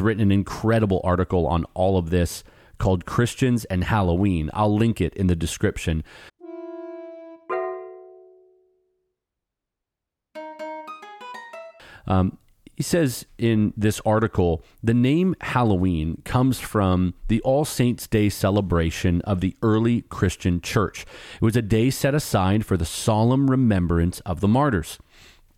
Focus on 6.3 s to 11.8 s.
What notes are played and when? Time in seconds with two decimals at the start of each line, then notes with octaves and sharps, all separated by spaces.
6.42 E4 F4
7.50 F#4 A4 B4 E5 F#5
10.35 D#4
10.59 D#4
10.87 D#6
11.02 G#4
11.21 B4
11.34 A#5
11.53 E5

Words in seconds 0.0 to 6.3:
written an incredible article on all of this called Christians and Halloween. I'll link it in the description.